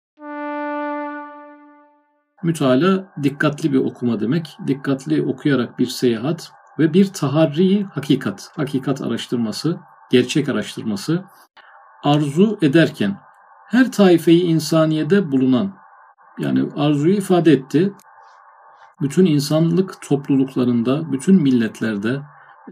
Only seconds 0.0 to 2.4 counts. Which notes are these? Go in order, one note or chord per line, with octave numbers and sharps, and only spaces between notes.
D4